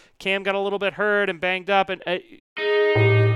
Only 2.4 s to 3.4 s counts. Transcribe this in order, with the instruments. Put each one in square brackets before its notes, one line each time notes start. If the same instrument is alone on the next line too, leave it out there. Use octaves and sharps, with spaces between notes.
[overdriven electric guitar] D#4 [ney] G#4
[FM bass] A2 [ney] G4